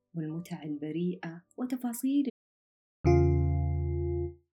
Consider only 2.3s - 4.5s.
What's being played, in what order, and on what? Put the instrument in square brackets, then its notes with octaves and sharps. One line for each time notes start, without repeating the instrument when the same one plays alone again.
[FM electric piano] E2 C#3 F4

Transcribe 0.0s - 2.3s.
والمتع البريئة وتفاصيل